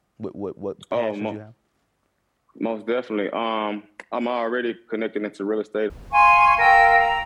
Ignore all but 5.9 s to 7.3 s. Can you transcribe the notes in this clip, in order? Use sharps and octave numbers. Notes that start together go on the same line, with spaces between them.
F5 G#5 C6 C#6
A#4 F5 G5 E6
A#5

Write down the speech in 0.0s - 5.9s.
What what what oh, passions oh, you have? Most definitely. Um, I'm already connected into real estate.